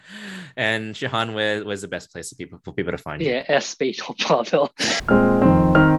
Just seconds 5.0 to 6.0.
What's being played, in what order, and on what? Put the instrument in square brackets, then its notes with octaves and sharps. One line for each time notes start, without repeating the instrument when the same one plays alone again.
[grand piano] A#2 G#3 C4 F6
F2 D#3 C4
D#3 C4 F6